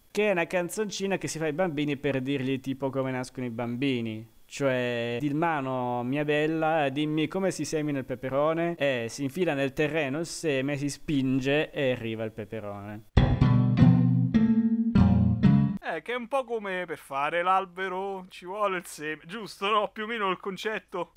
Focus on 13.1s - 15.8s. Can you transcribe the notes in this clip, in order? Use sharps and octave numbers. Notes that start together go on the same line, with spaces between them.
F#1 B1 A2 C3
B2 D3 F3 G3
B2 F3 B3 C4
A3 A#3
F2 A#2 G3
C#3 F#3 G#3